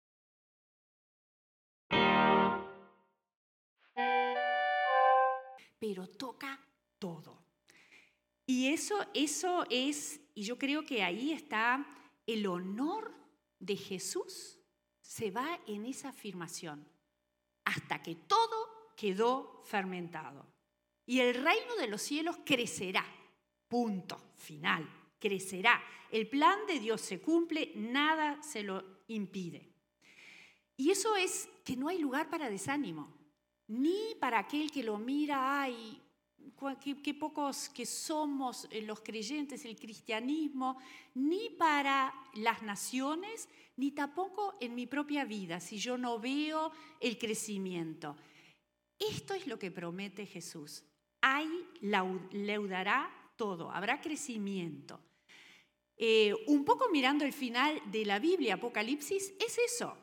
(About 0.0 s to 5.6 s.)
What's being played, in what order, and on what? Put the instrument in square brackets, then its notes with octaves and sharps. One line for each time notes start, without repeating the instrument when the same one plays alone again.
[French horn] D#2 [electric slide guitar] G3 [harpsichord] D#4 [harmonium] F4 A#4 A#5
[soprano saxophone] B3 [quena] G5
[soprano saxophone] D5 [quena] F#5
[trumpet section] C5 G5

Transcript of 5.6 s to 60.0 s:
pero toca todo. Y eso, eso es, y yo creo que ahí está el honor de Jesús, se va en esa afirmación, hasta que todo quedó fermentado. Y el reino de los cielos crecerá, punto, final, crecerá. El plan de Dios se cumple, nada se lo impide. Y eso es que no hay lugar para desánimo, ni para aquel que lo mira, ay, qué, pocos que somos eh, los creyentes, el cristianismo, ni para las naciones, ni tampoco en mi propia vida, si yo no veo el crecimiento. Esto es lo que promete Jesús. Ahí leudará todo, habrá crecimiento. Eh, un poco mirando el final de la Biblia, Apocalipsis, es eso.